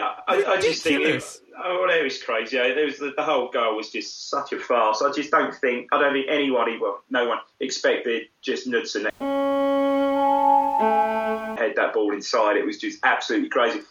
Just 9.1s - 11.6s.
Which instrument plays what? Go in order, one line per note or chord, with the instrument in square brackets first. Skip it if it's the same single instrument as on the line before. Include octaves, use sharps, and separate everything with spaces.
[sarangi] C#4
[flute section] G#5 A5
[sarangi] A3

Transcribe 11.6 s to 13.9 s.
head that ball inside. It was just absolutely crazy.